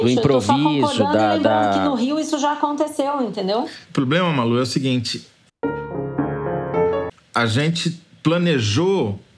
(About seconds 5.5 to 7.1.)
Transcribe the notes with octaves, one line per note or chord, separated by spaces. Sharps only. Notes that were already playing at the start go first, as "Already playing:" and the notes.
D2 A#4
C#3 F3
D2
C#3 F3
F2 A4
C#5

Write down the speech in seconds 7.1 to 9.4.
a gente planejou